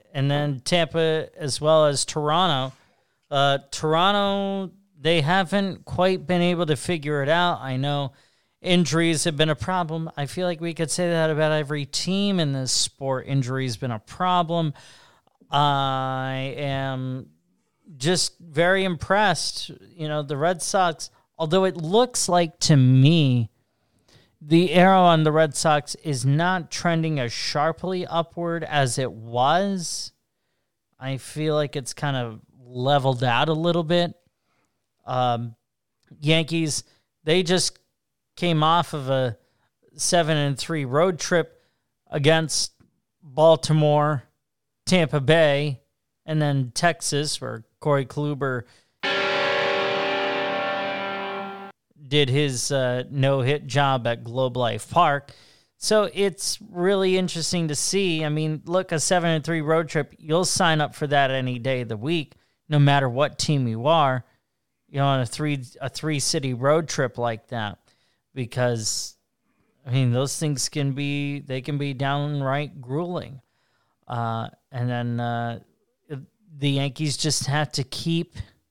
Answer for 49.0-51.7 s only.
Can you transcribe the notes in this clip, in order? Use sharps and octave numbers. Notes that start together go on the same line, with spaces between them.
G3 C#4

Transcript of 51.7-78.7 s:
did his uh, no hit job at Globe Life Park. So it's really interesting to see. I mean, look, a seven and three road trip, you'll sign up for that any day of the week, no matter what team you are. You know, on a three a three city road trip like that, because I mean, those things can be they can be downright grueling. Uh, and then uh, the Yankees just have to keep